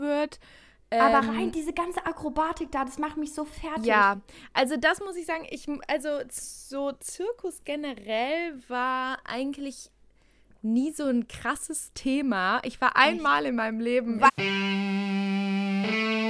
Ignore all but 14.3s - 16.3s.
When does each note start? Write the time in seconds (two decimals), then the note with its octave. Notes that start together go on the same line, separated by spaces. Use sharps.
14.39 G3
15.84 A3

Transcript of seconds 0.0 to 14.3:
wird. Aber ähm, rein diese ganze Akrobatik da, das macht mich so fertig. Ja, also das muss ich sagen, ich, also so Zirkus generell war eigentlich nie so ein krasses Thema. Ich war einmal in meinem Leben Was?